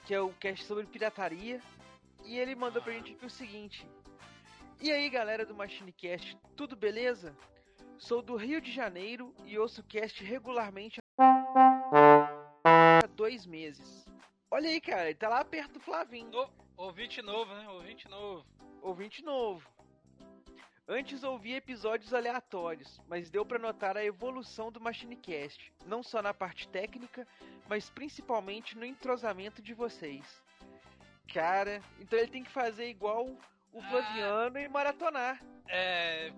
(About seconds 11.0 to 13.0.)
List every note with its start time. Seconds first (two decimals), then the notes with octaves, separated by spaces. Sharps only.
11.19 C4
11.56 C4
11.92 D3
12.66 E3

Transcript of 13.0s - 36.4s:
há dois meses. Olha aí, cara, ele tá lá perto do Flavinho. No, ouvinte novo, né? Ouvinte novo. Ouvinte novo. Antes ouvi episódios aleatórios, mas deu para notar a evolução do MachineCast, não só na parte técnica, mas principalmente no entrosamento de vocês. Cara, então ele tem que fazer igual o Flaviano ah, e maratonar. É,